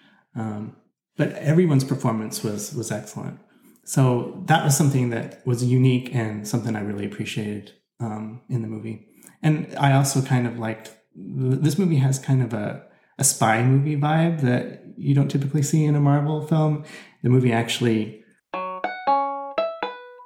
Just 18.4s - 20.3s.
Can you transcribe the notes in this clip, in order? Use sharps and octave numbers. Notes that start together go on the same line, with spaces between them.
F#3
F#5
C#4
E5
B4